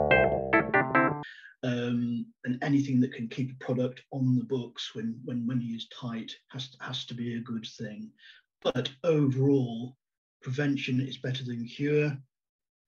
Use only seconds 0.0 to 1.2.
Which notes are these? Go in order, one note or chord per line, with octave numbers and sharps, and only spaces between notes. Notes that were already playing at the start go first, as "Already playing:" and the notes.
Already playing: D2
C2 G4 C5
C2
A3 E4 A4
C3 D4 G4
D3 C4 E4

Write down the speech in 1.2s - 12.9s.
Um, and anything that can keep a product on the books when when money is tight has has to be a good thing. But overall, prevention is better than cure.